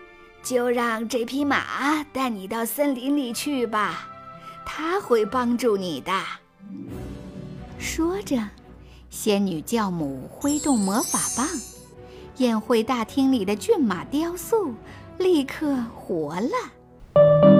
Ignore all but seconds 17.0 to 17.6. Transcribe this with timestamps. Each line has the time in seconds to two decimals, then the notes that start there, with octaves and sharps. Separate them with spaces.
17.16 D#3 D5
17.43 G3 C4 D#4 D5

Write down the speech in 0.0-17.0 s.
就让这匹马带你到森林里去吧，它会帮助你的。说着，仙女教母挥动魔法棒，宴会大厅里的骏马雕塑立刻活了，